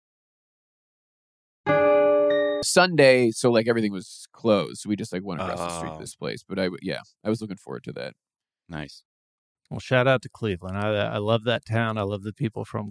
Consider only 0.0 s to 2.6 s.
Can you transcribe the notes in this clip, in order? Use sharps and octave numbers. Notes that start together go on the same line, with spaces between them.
D4 G#4
A#6